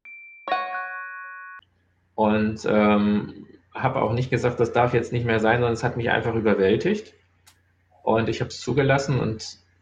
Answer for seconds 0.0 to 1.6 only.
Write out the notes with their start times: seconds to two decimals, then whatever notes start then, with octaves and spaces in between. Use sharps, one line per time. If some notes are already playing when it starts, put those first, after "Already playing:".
0.05 D7
0.48 C#5 F#5 C#6 A#6 D#7
0.71 F#6 G#6 A#6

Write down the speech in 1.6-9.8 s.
und ähm, habe auch nicht gesagt, das darf jetzt nicht mehr sein, sondern es hat mich einfach überwältigt. Und ich habe es zugelassen und